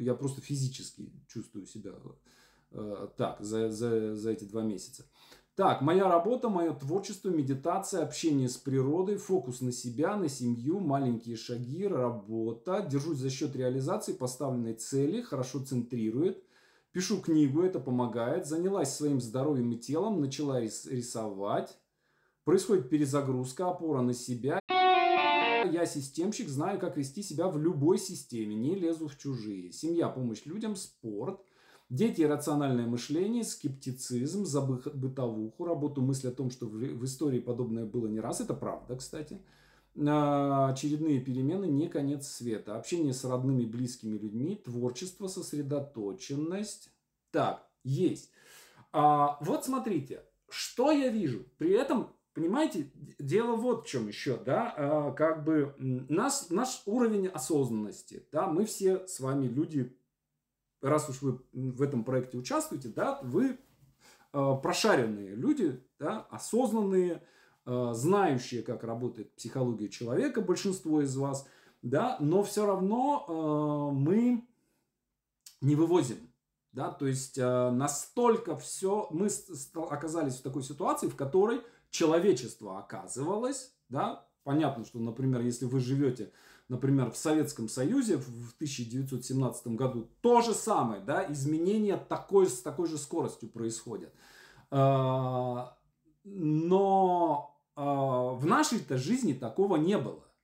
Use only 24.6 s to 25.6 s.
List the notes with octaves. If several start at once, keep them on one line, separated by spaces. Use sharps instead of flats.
F#4
F4
D4
A#3